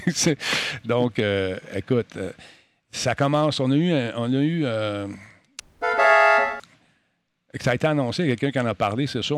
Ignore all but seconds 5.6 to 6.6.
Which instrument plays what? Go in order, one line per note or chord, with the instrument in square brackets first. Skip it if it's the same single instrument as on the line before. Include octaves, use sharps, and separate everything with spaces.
[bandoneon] A4 B4 F5
G#4 C#5 E5 F5 A5